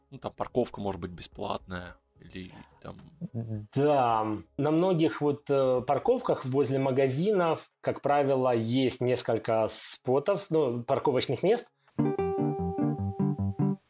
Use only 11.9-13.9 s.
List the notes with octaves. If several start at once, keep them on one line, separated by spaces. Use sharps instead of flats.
D3 A#3 D4
G4
F2 G4
D3 A#3 D4
F2
D3 A#3 D4
G2
D3 G3
G2
D3 G3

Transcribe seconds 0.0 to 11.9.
Ну, там парковка может быть бесплатная или там... Да, на многих вот э, парковках возле магазинов, как правило, есть несколько спотов, ну, парковочных мест,